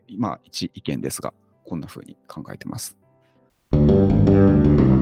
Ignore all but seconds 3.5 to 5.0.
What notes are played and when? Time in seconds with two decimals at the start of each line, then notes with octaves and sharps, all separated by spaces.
3.73 D2
3.89 G2
4.10 G#1
4.27 G2
4.47 D2
4.64 D2
4.78 C2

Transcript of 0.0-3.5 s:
今、一意見ですが、こんな風に考えてます。